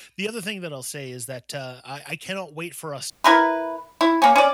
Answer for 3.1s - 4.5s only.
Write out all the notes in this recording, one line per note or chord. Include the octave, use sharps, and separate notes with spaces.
E4 A#4 B4
E4
A#3 C#4
C#4 D5